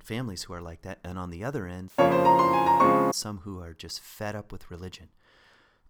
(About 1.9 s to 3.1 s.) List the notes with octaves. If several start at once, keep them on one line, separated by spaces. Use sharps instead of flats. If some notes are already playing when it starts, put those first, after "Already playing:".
F2 C#3 F3 A#3 C#5
C5
A#5
C6
G#5
A#5
C#3 F3 G#3 C4 C#6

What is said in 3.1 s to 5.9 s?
some who are just fed up with religion.